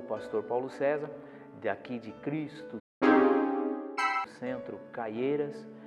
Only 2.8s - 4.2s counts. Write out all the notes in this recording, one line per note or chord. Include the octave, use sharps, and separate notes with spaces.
C4 C#4 D#4 F4 G4 G#4
G5 B5 E6 C7 C#7 E7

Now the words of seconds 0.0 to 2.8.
pastor Paulo César, daqui de Cristo